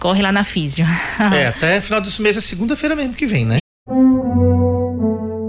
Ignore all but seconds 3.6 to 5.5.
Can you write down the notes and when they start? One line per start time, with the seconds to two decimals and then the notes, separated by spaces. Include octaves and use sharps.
3.87 C4
4.25 F#2 B3
4.98 A3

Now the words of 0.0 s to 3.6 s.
Corre lá na Físio. É, até final desse mês é segunda-feira mesmo que vem, né?